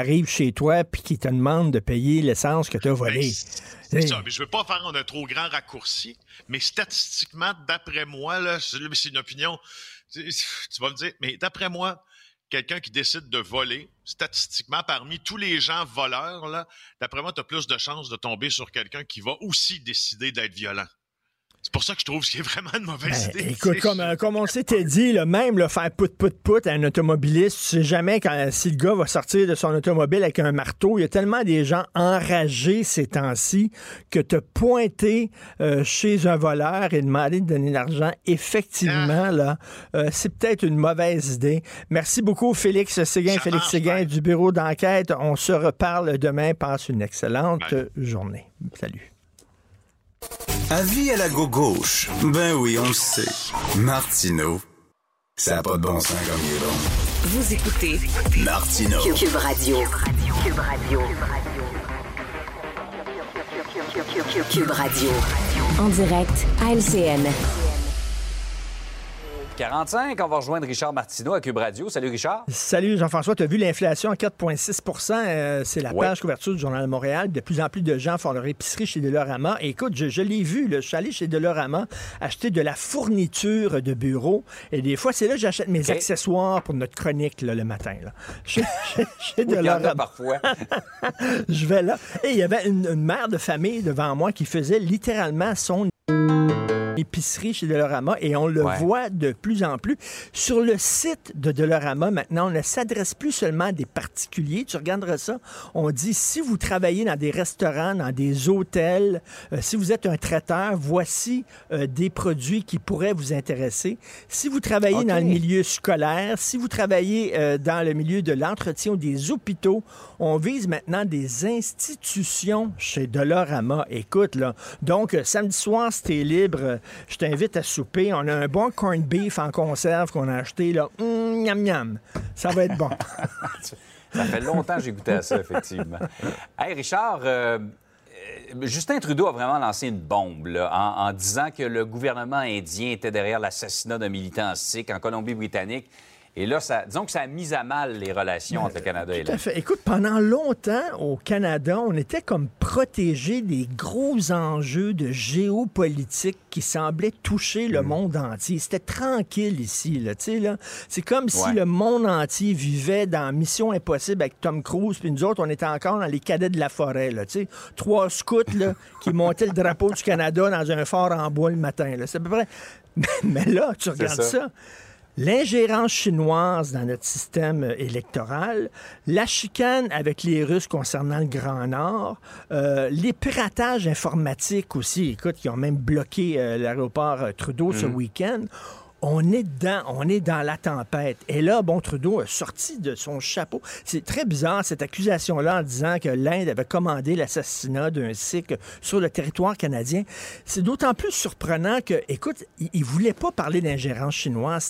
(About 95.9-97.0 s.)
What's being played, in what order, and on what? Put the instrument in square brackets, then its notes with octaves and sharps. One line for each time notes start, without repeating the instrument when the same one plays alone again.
[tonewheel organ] D#3 [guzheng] E4
[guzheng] C4
A2
A2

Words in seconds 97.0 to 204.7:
épicerie chez Delorama et on le Ouais. voit de plus en plus. Sur le site de Delorama, maintenant, on ne s'adresse plus seulement à des particuliers. Tu regarderas ça. On dit si vous travaillez dans des restaurants, dans des hôtels, euh, si vous êtes un traiteur, voici euh, des produits qui pourraient vous intéresser. Si vous travaillez dans le milieu scolaire, si vous travaillez euh, dans le milieu de l'entretien ou des hôpitaux, on vise maintenant des institutions chez Dolorama. Écoute, là, donc samedi soir, si t'es libre, je t'invite à souper. On a un bon corned beef en conserve qu'on a là. Hum, miam, miam. Ça va être bon. Ça fait longtemps que j'ai goûté à ça, effectivement. Hey, Richard, euh, euh, Justin Trudeau a vraiment lancé une bombe là, en, en disant que le gouvernement indien était derrière l'assassinat d'un militant sikh en Colombie-Britannique. Et là, ça, disons que ça a mis à mal les relations entre le Canada et Tout à l'Inde. fait. Écoute, pendant longtemps, au Canada, on était comme protégé des gros enjeux de géopolitique qui semblaient toucher le monde entier. C'était tranquille ici, là, tu sais, là. C'est comme si le monde entier vivait dans Mission Impossible avec Tom Cruise, puis nous autres, on était encore dans les cadets de la forêt, là, tu sais. Trois scouts, là, qui montaient le drapeau du Canada dans un fort en bois le matin, là. C'est à peu près... Mais, mais là, tu regardes ça. ça L'ingérence chinoise dans notre système euh, électoral, la chicane avec les Russes concernant le Grand Nord, euh, les piratages informatiques aussi, écoute, qui ont même bloqué euh, l'aéroport euh, Trudeau ce week-end. On est dans, on est dans la tempête. Et là, bon, Trudeau a sorti de son chapeau. C'est très bizarre, cette accusation-là, en disant que l'Inde avait commandé l'assassinat d'un Sikh sur le territoire canadien. C'est d'autant plus surprenant que, écoute, il, il voulait pas parler d'ingérence chinoise.